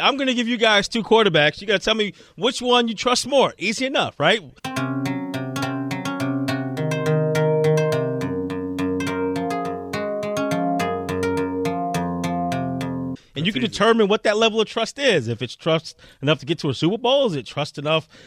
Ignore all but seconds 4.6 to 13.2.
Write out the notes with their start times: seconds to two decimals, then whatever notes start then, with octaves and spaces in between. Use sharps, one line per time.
4.64 C4
4.76 C3 C#4
5.05 F#3
5.34 C3
5.56 C#4
5.62 C3 C4
5.91 F#3
6.05 C#4
6.20 C3
6.48 C3 F#4
6.77 D#3
6.91 C5
7.06 D#3
7.35 D#3 A#4
7.64 D#3
7.77 C5
7.92 C3
8.21 F#2
8.50 F#2
8.78 F#2
9.00 C5
9.07 F#2 A#4
9.36 F3
9.50 G#4
9.65 F#2
9.93 G#3 F#4
10.23 G#3
10.37 C#4
10.51 F3
10.79 F#2 G#4
11.09 F#2
11.23 A#4
11.37 F#2
11.65 F3
11.94 F2
12.24 F3
12.52 C3
12.81 F2